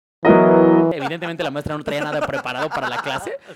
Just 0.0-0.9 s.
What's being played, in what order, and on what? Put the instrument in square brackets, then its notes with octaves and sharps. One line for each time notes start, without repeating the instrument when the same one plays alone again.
[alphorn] E3 [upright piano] F#3 B3 E4 A#4 D#5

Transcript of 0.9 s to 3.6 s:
Evidentemente la maestra no traía nada preparado para la clase.